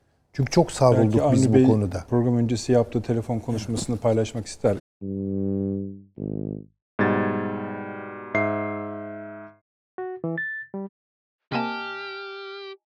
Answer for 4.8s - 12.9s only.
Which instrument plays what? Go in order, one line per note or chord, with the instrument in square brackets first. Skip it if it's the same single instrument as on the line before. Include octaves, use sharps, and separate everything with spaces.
[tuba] G2
G#1
[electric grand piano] G#2 B2 G3 G#6 A6
G#2 E5 C7
[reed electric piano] F#4
E3
A6
G3
[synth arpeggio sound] C3 A#3 [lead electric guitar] G4 [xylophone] D#5 G#5 A5 [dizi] F6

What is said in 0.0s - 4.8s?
Çünkü çok Belki savrulduk biz Avni bu Bey konuda. program öncesi yaptığı telefon konuşmasını paylaşmak ister.